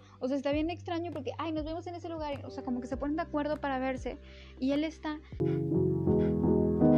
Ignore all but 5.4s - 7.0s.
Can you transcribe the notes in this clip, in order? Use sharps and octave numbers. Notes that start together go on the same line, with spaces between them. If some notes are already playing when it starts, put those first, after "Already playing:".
Already playing: F#2 C#3 E3
F#2 C#3 E3
E2 B2 G#3
E2 B2 G#3
D#3 G#3 B3 D#4